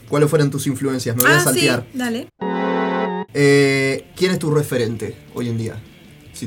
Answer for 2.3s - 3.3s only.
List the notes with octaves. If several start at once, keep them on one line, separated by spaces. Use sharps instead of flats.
F#3 A3 C4 G#4 B4 A#5